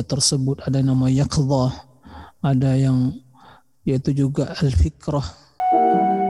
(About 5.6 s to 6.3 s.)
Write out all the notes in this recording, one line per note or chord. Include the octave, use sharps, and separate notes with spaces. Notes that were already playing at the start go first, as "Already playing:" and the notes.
Already playing: F#5
A#3 E4 G4 A#4
G3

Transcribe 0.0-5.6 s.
tersebut ada nama yaqdhah, ada yang yaitu juga al-fikrah,